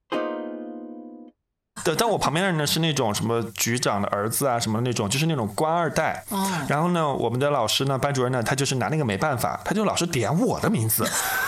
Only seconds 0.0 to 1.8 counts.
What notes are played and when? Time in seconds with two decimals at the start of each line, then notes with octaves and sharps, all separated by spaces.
0.12 A#3 B3 D#4 F4 G#4 C5